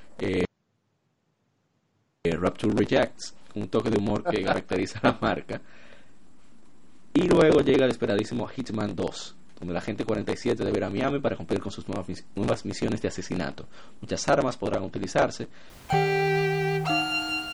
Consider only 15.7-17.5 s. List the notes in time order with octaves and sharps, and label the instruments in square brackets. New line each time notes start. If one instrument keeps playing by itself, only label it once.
[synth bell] D#3 F#5 G5 [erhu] G4
[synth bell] D#4 F5 F#5 [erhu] F6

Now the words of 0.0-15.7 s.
eh, Rapture Rejects un toque de humor que caracteriza la marca. Y luego llega el esperadísimo Hitman 2, donde la gente 47 debe ir a Miami para cumplir con sus nuevas, nuevas misiones de asesinato. Muchas armas podrán utilizarse,